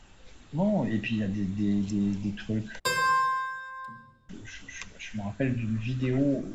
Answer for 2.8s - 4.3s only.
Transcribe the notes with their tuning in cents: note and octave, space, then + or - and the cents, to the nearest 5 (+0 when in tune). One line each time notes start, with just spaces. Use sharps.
C5 +5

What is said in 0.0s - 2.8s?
Bon, et puis il y a des, des, des, des trucs.